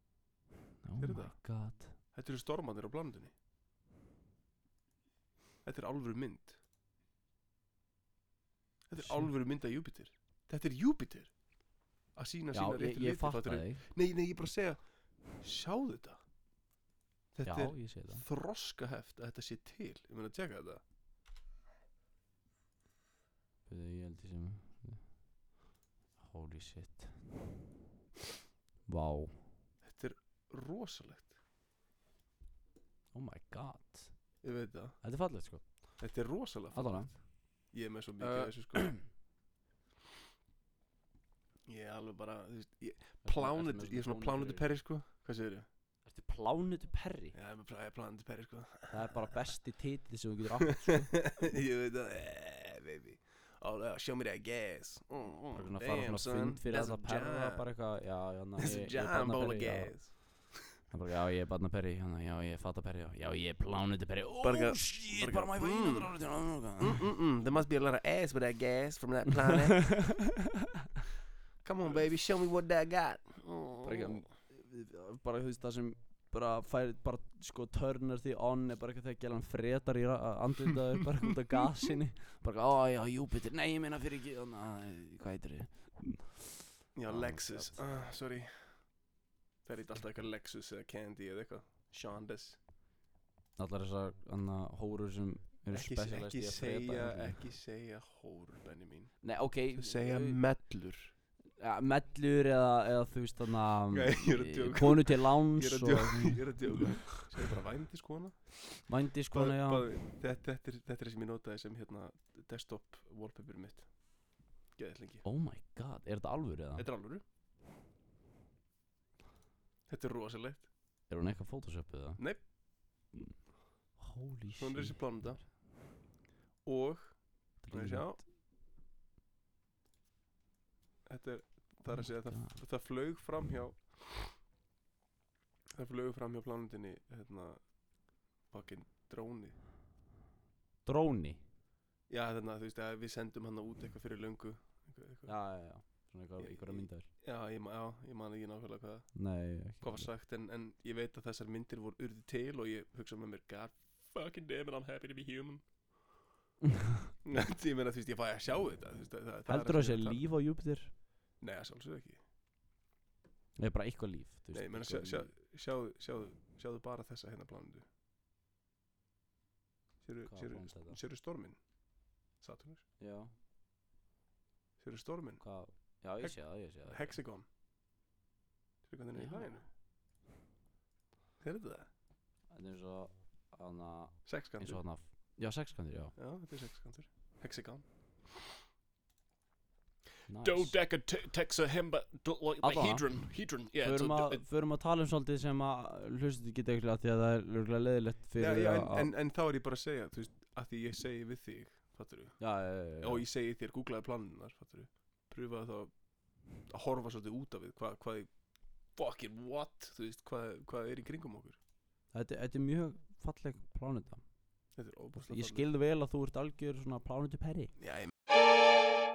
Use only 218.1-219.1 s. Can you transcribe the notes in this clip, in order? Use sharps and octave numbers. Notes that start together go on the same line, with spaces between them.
A#3 A4 D5 G#5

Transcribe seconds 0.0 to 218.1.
Oh Sérðu my það? god. Þetta eru stormanir á plánutinni Þetta er alvöru mynd Þetta er Shit. alvöru mynd af Júpiter Þetta er Júpiter Að sína sína ég, réttu ég fatta fattarðu? þig. Nei, nei, ég er bara að segja Sjáðu þetta. Þetta Já, er ég sé það. þroskaheft að þetta sé til. Ég meina að tjekka þetta. Byrju, Ég held ég sem Holy shit. Vá. Þetta er rosalegt. Oh my god. Ég veit það. Þetta er fallegt sko. Þetta er rosalega Allavega. fallegt. Ég er með svo mikið Uh, þessu sko. Ég er alveg bara þú veist, ég, Plánutu, ég er svona plánutu perri? Sko. Hvað segir ég? Ertu plánutu perri? Já, ég er með plá- ég er plánutu perri sko. Það er bara besti titli sem þú getur átt sko. Ég veit það. Eh, baby. Oh, uh, show me that gas. Mm, mm, Damn son. That's þetta a jam bara eitthvað Já, já, That's a er jam bowl of gas. er bara, já, ég er barna perri Já, ég er fata perri Já, ég er plánutu perri Oh eitthvað- shit, bara bara maður eitthvað, fæna mm. mm. Mm, mm. There must be a lot of ass with that gas from that planet. Come on baby, show me what that got. Bara mm. eitthvað Bara þú veist það sem bara fær bara sko turner því on er bara eitthvað þegar gælan fretar í andlitaðu bara eitthvað út af gasinni. Bara ó já Júpiter, nei ég meina fyrir ekki. Þannig að hvað heitir þið? Já, Oh, Lexus, uh, sorry Það er eitthvað alltaf eitthvað Lexus eða Candy eða eitthvað. Shondas allar þessar hórur sem eru specialist í að segja, ekki segja hór, Benni mín. Nei ok. Segja mellur. Ja, mellur eða, eða þú veist er að djóka. konu til láns Ég er að djóka, Segja bara vændis kona vændis konu já Þetta, þetta, er, þetta er sem ég notaði sem hérna desktop wallpaper mitt. Geðið lengi. Oh my god, er þetta alvöru eða? Þetta er alvöru Þetta er rosalegt er hún eitthvað photoshopuð eða? Nei. holy Svona er þessi shit plánunda Og Þetta ég er sjá? þetta er Það er að segja það, það flög fram hjá Það flög fram hjá plánundinni hérna Fucking dróni dróni Já þarna þú veist að við sendum hann út eitthvað fyrir löngu eitthvað, eitthvað. Já, já, já, svona einhverja myndaður Já, ég, já, ég man ekki nákvæmlega hvað, Nei, ekki hvað var sagt en, en ég veit að þessar myndir voru urði til og ég hugsa með mér God fucking damn it, I'm happy to be human. Ég meina þú veist, ég fæ að sjá þetta þú veist, það, það, það er Heldur það sé er að tala- líf á Júpiter? Nei, það sjálfsög ekki. Nei, bara eitthvað líf þú veist, Nei, ég meina, eitthvað sjá, sjá, líf. sjáðu, sjáðu, sjáðu bara þessa hérna plánundu Sérðu, Hvaða sérðu, plánunda er þetta? sérðu stormin Saturnus, Já, sérðu stormin hvað Já, ég sé það, ég sé það Hexagon Sérðu hvernig það er í hlæðinu Sérðu það? Þetta er eins og hana, eins Sexkantur og hana Já, sexkantur, já Já, þetta er sexkantur Hexagon nice. Dodeca texahemba like Allavega. hedron hedron yeah Förum að, að tala um svolítið sem að hlustu geta ekki að því að það er lögulega leðilegt fyrir já, að- en, en, en þá er ég bara að segja Þú veist, að því ég segi við þig Fattur þú? Og ég segi þér, googlaði planunar Fattur þú? Pröfaði þá að horfa svolítið út af við Hvað, hvað, fucking what Þú veist, hvað, hvað er í kringum okkur? Þetta, þetta er mjög falleg plánunda Þetta er óbúslega Ég skilði vel að þú ert algjör svona plánutu perri Já, ég